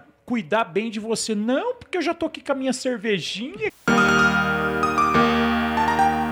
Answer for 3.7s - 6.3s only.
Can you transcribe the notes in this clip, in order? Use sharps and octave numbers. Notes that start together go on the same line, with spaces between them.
D#2 D#3 G3 A#3 F6
D#6
F6
D#6
D#6
D6
D#2 D#3 A#3
A5
A#5
G5